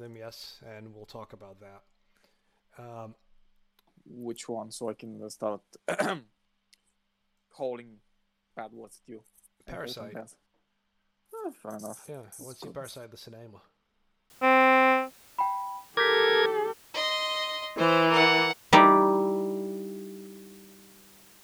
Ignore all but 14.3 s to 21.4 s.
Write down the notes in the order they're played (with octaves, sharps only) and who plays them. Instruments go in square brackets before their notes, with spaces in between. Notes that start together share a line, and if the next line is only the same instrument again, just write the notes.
[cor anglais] C4
[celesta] G5 B5
[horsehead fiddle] G4 A4 [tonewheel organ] A#4 G#6 [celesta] D6 G6 B6
[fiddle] D#5 C6
[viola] E3 [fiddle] C5
[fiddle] A#4 F#5
[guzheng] G3 D#4 E4 D5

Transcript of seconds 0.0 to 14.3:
them, yes, and we'll talk about that. Um, Which one? So I can uh, start calling bad words at you. Parasite. Open bad. Ah, fair enough. yeah, I want to see Parasite at the cinema.